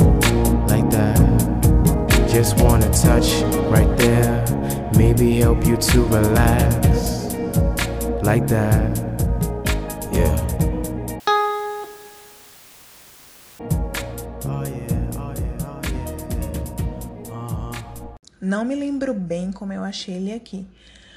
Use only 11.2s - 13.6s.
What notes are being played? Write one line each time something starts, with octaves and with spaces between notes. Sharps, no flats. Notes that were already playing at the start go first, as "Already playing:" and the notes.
G#4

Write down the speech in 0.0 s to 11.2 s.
like that. Just wanna touch right there, maybe help you to relax, like that. Yeah.